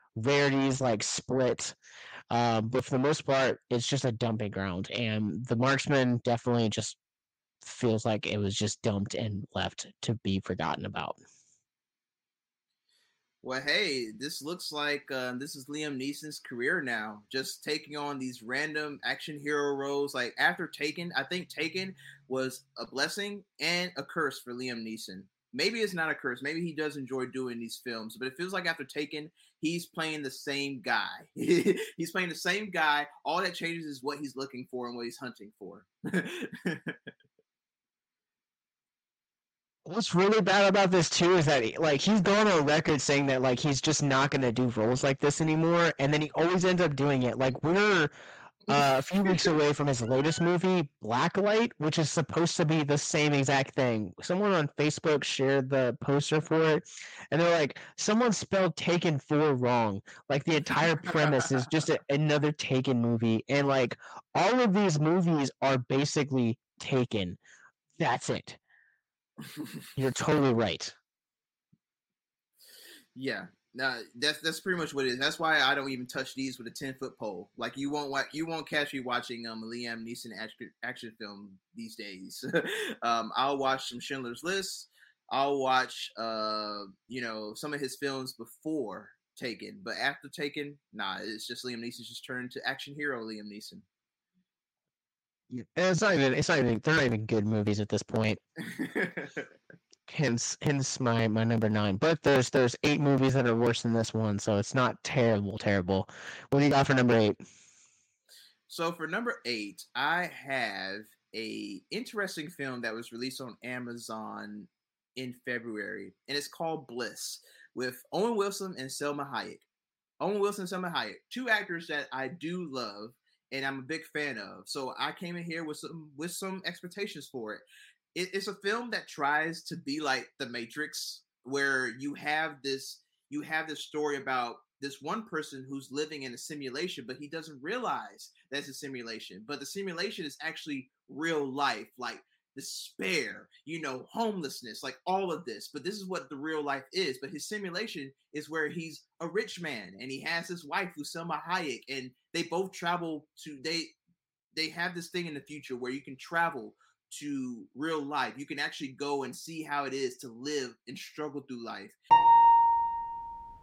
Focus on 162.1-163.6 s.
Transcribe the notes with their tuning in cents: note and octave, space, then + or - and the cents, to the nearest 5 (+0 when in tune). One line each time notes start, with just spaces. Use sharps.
A#5 -5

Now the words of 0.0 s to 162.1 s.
rarities like split um, but for the most part it's just a dumping ground and the marksman definitely just feels like it was just dumped and left to be forgotten about well, hey, this looks like uh, this is Liam Neeson's career now, just taking on these random action hero roles. Like after Taken, I think Taken was a blessing and a curse for Liam Neeson. Maybe it's not a curse. Maybe he does enjoy doing these films, but it feels like after Taken, he's playing the same guy. he's playing the same guy. All that changes is what he's looking for and what he's hunting for. What's really bad about this too is that he, like he's gone on record saying that like he's just not going to do roles like this anymore, and then he always ends up doing it. Like we're uh, a few weeks away from his latest movie, Blacklight, which is supposed to be the same exact thing. Someone on Facebook shared the poster for it, and they're like, "Someone spelled Taken Four wrong." Like the entire premise is just a, another Taken movie, and like all of these movies are basically Taken. That's it. You're totally right. Yeah, no, that's that's pretty much what it is. That's why I don't even touch these with a ten foot pole. Like you won't like you won't catch me watching um a Liam Neeson action, action film these days. um, I'll watch some Schindler's List. I'll watch uh you know some of his films before Taken, but after Taken, nah, it's just Liam Neeson's just turned to action hero Liam Neeson. Yeah, it's not even. It's not even. They're not even good movies at this point. hence, hence my my number nine. But there's there's eight movies that are worse than this one, so it's not terrible, terrible. What do you got for number eight? So for number eight, I have a interesting film that was released on Amazon in February, and it's called Bliss with Owen Wilson and Salma Hayek. Owen Wilson and Salma Hayek, two actors that I do love and I'm a big fan of. So I came in here with some with some expectations for it. It. It's a film that tries to be like The Matrix, where you have this you have this story about this one person who's living in a simulation, but he doesn't realize that's a simulation. But the simulation is actually real life, like despair, you know, homelessness, like all of this. But this is what the real life is. But his simulation is where he's a rich man and he has his wife, who's Salma Hayek, and they both travel to they they have this thing in the future where you can travel to real life. You can actually go and see how it is to live and struggle through life